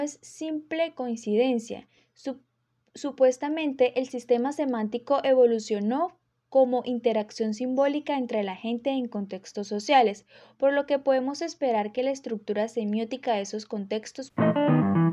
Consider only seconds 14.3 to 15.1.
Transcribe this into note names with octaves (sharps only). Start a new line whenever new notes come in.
A#2 E3 A3 D#5
D4
D#3 B3
G2
E3